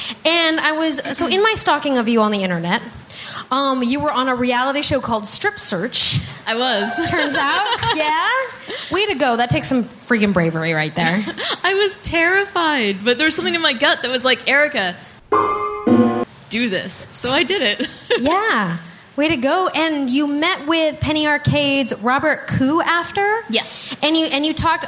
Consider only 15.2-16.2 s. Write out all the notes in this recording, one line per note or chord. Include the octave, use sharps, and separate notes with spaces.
G#4 C6 D6
A#2 B3